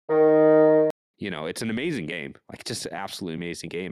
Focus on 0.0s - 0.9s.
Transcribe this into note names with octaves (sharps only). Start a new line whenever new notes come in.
D#3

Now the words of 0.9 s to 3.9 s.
you know, it's an amazing game, like just an absolutely amazing game.